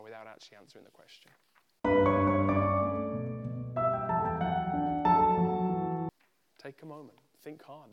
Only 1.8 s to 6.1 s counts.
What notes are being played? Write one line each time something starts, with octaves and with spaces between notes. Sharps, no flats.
G2 B4 B5
C#5 C#6
G2
C#5 C#6
C#4 D5 D6
A3
B2
B2
G3 E5 E6
G5
E2 A4 A5
G5
F#3 F#5
D4
F#3 A4 A5
F#3
E3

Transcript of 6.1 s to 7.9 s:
Take a moment. Think hard.